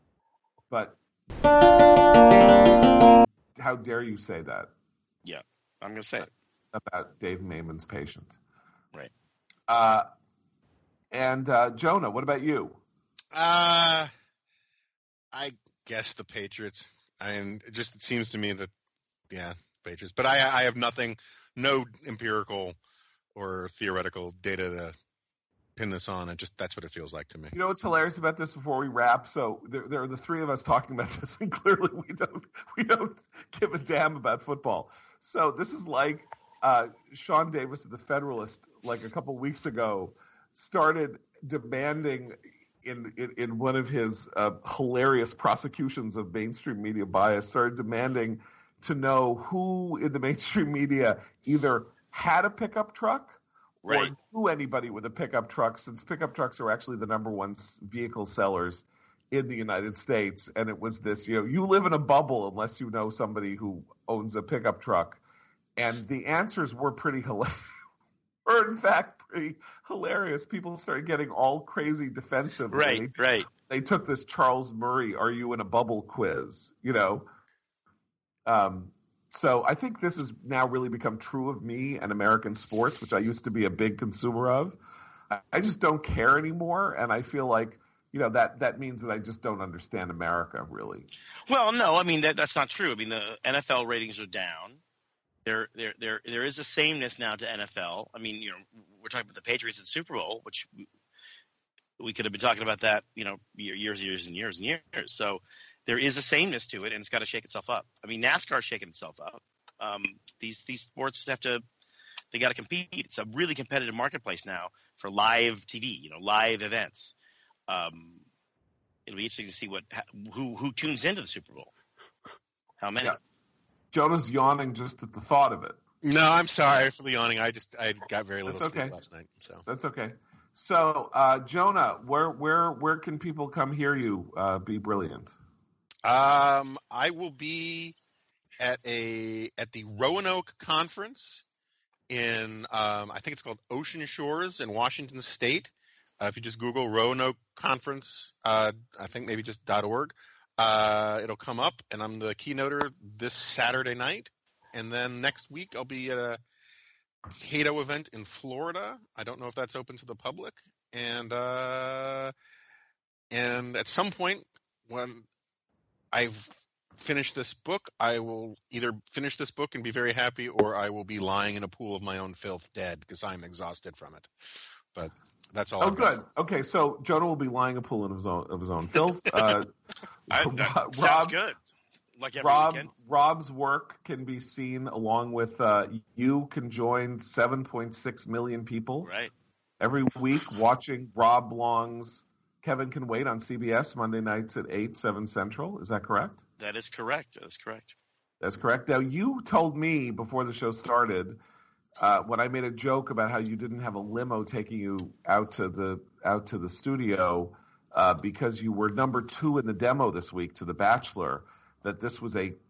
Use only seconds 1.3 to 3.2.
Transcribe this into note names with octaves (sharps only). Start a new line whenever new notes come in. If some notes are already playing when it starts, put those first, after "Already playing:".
D4
F4
D4
D4
A#3
G3
C4
D4
F4
C4
A#3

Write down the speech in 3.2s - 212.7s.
how dare you say that? Yeah, I'm going to say it about Dave Maimon's patient. Right. Uh, and uh, Jonah, what about you? Uh, I guess the Patriots. And it just seems to me that, yeah, Patriots. But I, I have nothing, no empirical or theoretical data to pin this on. It just that's what it feels like to me. You know what's hilarious about this? Before we wrap, so there, there are the three of us talking about this, and clearly we don't we don't give a damn about football. So this is like uh, Sean Davis of the Federalist, like a couple weeks ago, started demanding in, in, in one of his uh, hilarious prosecutions of mainstream media bias, started demanding to know who in the mainstream media either had a pickup truck right. or knew anybody with a pickup truck, since pickup trucks are actually the number one vehicle sellers in the United States. And it was this, you know, you live in a bubble unless you know somebody who owns a pickup truck. And the answers were pretty hilarious were in fact pretty hilarious. People started getting all crazy defensive. Right, they, right. They took this Charles Murray "Are you in a bubble?" quiz. You know, um, so I think this has now really become true of me and American sports, which I used to be a big consumer of. I, I just don't care anymore, and I feel like you know that that means that I just don't understand America really. Well, no, I mean that that's not true. I mean the NFL ratings are down there there there there is a sameness now to NFL. I mean, you know, we're talking about the Patriots and Super Bowl, which we could have been talking about that, you know, years, years, and years and years. So there is a sameness to it, and it's got to shake itself up. I mean, NASCAR's shaking itself up. Um, these these sports have to they got to compete. It's a really competitive marketplace now for live TV, you know, live events. um, it'll be interesting to see what who who tunes into the Super Bowl. How many? Yeah. Jonah's yawning just at the thought of it. No, I'm sorry for the yawning. I just I got very little That's sleep okay. last night. So That's okay. So, uh, Jonah, where where where can people come hear you? Uh, be brilliant. um, I will be at a at the Roanoke conference in um, I think it's called Ocean Shores in Washington State. Uh, if you just Google Roanoke Conference, uh, I think maybe just dot .org, uh, it'll come up, and I'm the keynoter this Saturday night. And then next week I'll be at a Cato event in Florida. I don't know if that's open to the public. And uh, and at some point when I've finished this book, I will either finish this book and be very happy, or I will be lying in a pool of my own filth, dead because I'm exhausted from it. But that's all. Oh, I've got. good. Okay, so Jonah will be lying a pool in his own of his own filth. Uh, I, Rob- sounds good. Like every Rob weekend. Rob's work can be seen along with uh, you can join 7.6 million people Right. every week watching Rob Long's Kevin Can Wait on CBS Monday nights at 8 7 Central. Is that correct? That is correct. That is correct. That's correct. Now you told me before the show started uh, when I made a joke about how you didn't have a limo taking you out to the out to the studio uh, because you were number two in the demo this week to The Bachelor. That this was a